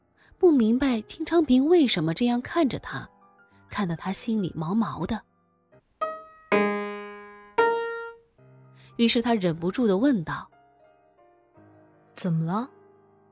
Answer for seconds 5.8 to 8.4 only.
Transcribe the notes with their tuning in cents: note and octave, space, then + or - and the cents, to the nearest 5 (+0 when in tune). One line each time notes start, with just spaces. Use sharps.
D#5 +30
G#3 -20
A#4 -15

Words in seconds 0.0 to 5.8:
不明白金昌平为什么这样看着他，看得他心里毛毛的。